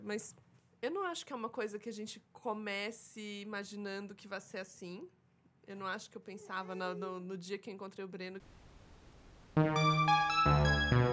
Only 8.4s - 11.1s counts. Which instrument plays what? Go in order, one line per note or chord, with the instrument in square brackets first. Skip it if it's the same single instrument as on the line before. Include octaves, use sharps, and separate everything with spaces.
[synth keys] D#3
D6
G#5
E6
D2
G#6
B2